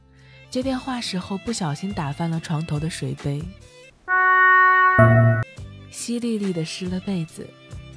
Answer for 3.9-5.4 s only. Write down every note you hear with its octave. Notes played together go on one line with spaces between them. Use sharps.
F#4
A#2 E5